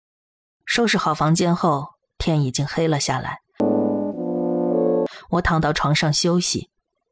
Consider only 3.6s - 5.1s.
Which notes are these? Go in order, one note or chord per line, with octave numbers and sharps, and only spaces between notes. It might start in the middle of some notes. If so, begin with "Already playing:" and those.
Already playing: A2 G#3 B3 D4
F3 B3 D4
A4 C#5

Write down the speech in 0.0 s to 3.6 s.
收拾好房间后，天已经黑了下来。